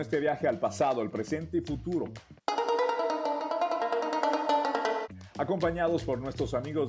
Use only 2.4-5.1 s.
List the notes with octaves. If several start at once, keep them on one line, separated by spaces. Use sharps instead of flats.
G#4
A#4
A#4
B4
A#4
E4
D#4
D4
D#4
E4
F4
E4
A#3
A#3
D#4
D#4
D4
D#4
D4
C#4
A#3
A3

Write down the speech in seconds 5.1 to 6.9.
acompañados por nuestros amigos